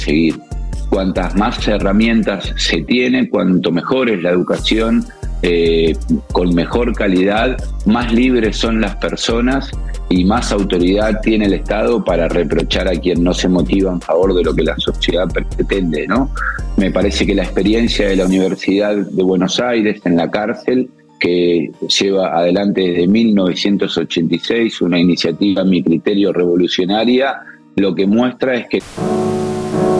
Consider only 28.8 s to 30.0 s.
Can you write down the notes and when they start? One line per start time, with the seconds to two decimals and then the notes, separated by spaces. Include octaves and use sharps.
28.97 G#2 D#3 F#3 A3
29.72 G#2 D#3 F#3 A3